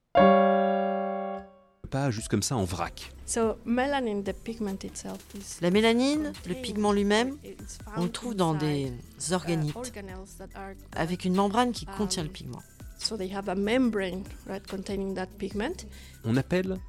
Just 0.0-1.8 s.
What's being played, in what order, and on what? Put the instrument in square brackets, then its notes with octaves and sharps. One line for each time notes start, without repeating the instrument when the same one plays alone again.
[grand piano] G3 C#5 F5